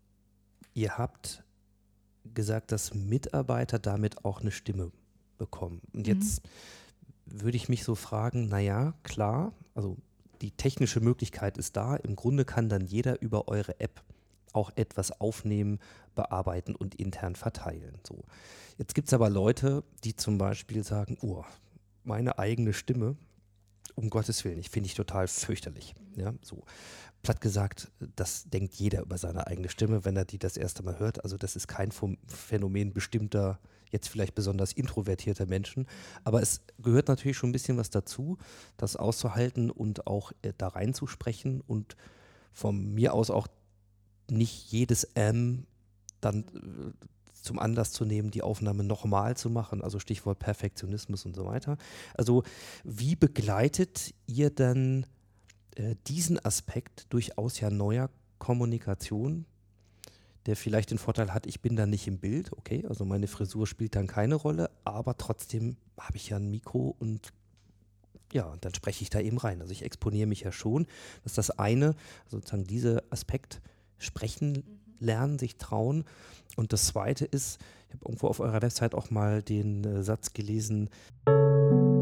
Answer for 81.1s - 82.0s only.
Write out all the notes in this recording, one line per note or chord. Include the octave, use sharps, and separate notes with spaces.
C#3 A4 C#5
F#3 B3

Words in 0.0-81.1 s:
Ihr habt gesagt, dass Mitarbeiter damit auch eine Stimme bekommen. Und jetzt würde ich mich so fragen, naja, klar, also die technische Möglichkeit ist da. Im Grunde kann dann jeder über eure App auch etwas aufnehmen, bearbeiten und intern verteilen. So. Jetzt gibt es aber Leute, die zum Beispiel sagen, oh, meine eigene Stimme, um Gottes Willen, ich finde ich total fürchterlich. Ja, so. Platt gesagt, das denkt jeder über seine eigene Stimme, wenn er die das erste Mal hört. Also das ist kein Phänomen bestimmter, jetzt vielleicht besonders introvertierter Menschen. Aber es gehört natürlich schon ein bisschen was dazu, das auszuhalten und auch äh, da reinzusprechen und von mir aus auch nicht jedes M dann äh, zum Anlass zu nehmen, die Aufnahme nochmal zu machen, also Stichwort Perfektionismus und so weiter. Also wie begleitet ihr dann äh, diesen Aspekt durchaus ja neuer Kommunikation, der vielleicht den Vorteil hat, ich bin dann nicht im Bild, okay, also meine Frisur spielt dann keine Rolle, aber trotzdem habe ich ja ein Mikro und ja, dann spreche ich da eben rein. Also ich exponiere mich ja schon. Das ist das eine, sozusagen dieser Aspekt sprechen, lernen, sich trauen. Und das zweite ist, ich habe irgendwo auf eurer Website auch mal den äh, Satz gelesen,